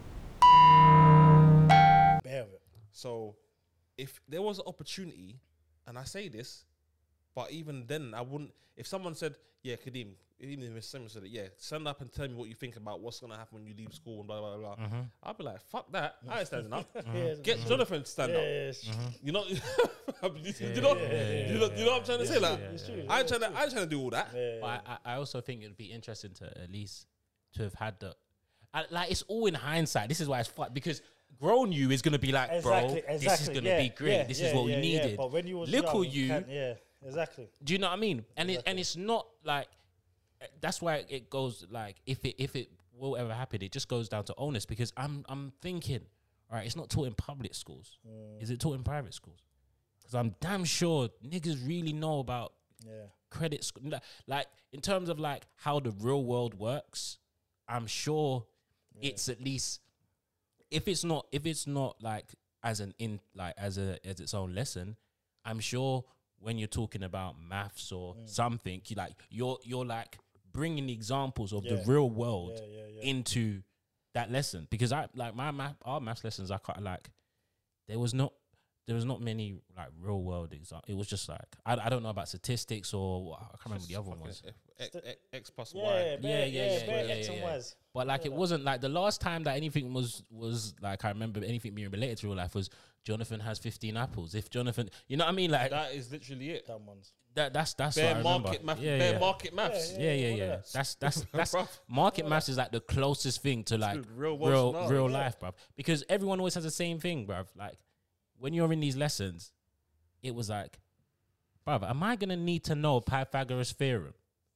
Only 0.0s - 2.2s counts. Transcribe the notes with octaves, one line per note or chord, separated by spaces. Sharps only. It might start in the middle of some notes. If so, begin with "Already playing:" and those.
F#2 D#3 B5
F5 G5